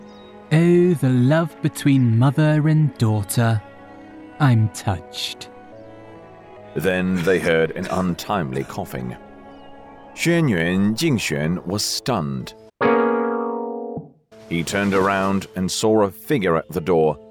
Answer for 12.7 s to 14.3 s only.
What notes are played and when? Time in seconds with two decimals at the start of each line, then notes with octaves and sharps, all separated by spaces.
12.81 A#3 B3 C#4 G#4 A#4 C#5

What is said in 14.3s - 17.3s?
He turned around and saw a figure at the door,